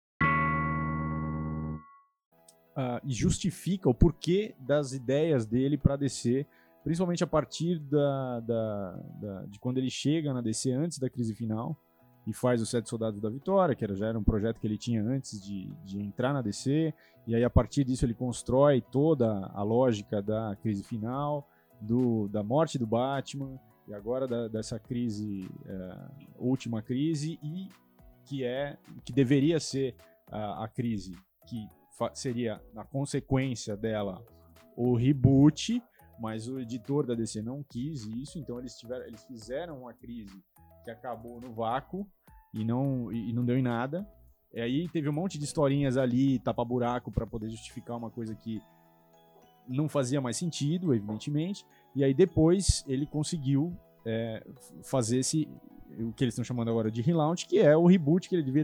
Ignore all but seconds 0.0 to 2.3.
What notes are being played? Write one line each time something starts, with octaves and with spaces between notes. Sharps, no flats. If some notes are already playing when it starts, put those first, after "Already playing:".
D#2 C#3 C#6 F6 B6